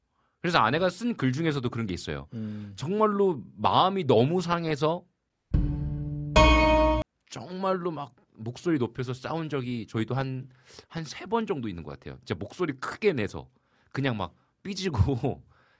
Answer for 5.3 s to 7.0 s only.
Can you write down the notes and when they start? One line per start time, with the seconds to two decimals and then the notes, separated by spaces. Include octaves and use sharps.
5.54 D3
6.36 A#1 D#4 D#5 C#6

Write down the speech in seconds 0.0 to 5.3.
그래서 아내가 쓴 글 중에서도 그런 게 있어요. 음. 정말로 마음이 너무 상해서